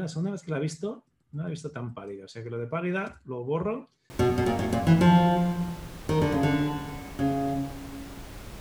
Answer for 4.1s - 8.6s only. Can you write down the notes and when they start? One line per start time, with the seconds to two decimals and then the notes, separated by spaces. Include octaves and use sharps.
4.19 B2
4.38 B2
4.46 A#2
4.59 A2
4.73 A#2
4.87 E3
5.01 F3
6.09 D#3
6.22 D3
6.32 C#3
6.43 D3
7.19 C#3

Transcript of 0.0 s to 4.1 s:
la segunda vez que la he visto, no la he visto tan pálida. O sea que lo de pálida lo borro,